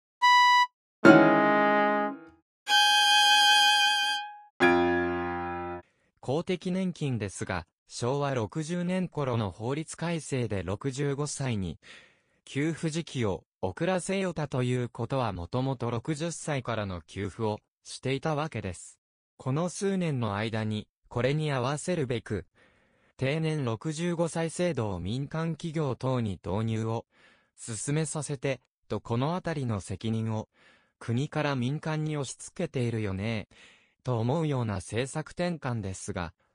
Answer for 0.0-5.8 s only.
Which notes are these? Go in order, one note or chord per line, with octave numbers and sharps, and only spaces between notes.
B5
D#3 E3 G#3 C#4 C#5 F#5 F6
G#5 G6
F2 F4 G#6 D7